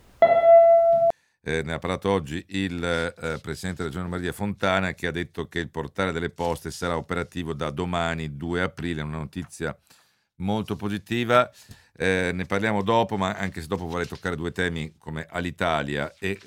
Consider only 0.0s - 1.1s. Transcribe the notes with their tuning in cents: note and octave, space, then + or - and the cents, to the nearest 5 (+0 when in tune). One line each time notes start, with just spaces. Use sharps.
E5 +30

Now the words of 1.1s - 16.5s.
eh, ne ha parlato oggi il eh, Presidente della Regione Lombardia Fontana che ha detto che il portale delle poste sarà operativo da domani 2 aprile, una notizia molto positiva. Eh, ne parliamo dopo, ma anche se dopo vorrei toccare due temi come Alitalia e